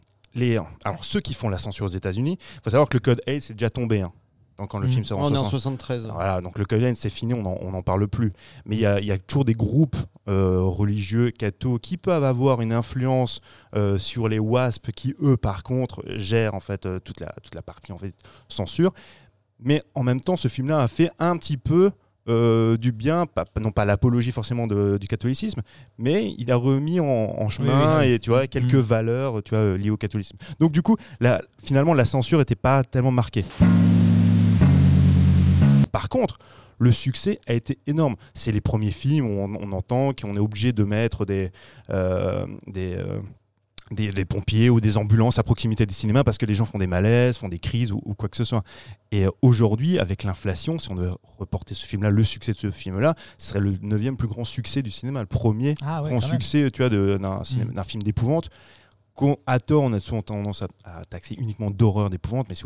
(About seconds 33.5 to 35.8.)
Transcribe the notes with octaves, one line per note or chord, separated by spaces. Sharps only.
G#2 F3 A#3 C#4
F2 C#3 F#3 C4
C#3 G#3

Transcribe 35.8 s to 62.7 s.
Par contre, le succès a été énorme. C'est les premiers films où on, on entend qu'on est obligé de mettre des, euh, des, euh, des, des pompiers ou des ambulances à proximité des cinémas parce que les gens font des malaises, font des crises ou, ou quoi que ce soit. Et euh, aujourd'hui, avec l'inflation, si on devait reporter ce film-là, le succès de ce film-là, ce serait le neuvième plus grand succès du cinéma, le premier Ah ouais, grand même. succès tu vois, d'un Mm. d'un film d'épouvante. Qu'on- À tort, on a souvent tendance à, à taxer uniquement d'horreur, d'épouvante, mais c'est